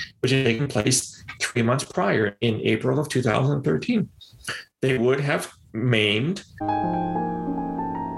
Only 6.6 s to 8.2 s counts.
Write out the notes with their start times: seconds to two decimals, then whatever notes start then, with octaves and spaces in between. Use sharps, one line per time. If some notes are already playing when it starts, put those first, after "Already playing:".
Already playing: G#2 G5
6.68 G#5
6.72 G5
6.83 F3
6.93 G5
7.15 A#3 G#5
7.46 C#4
7.58 G#5
7.78 G#2 A5
7.95 A#5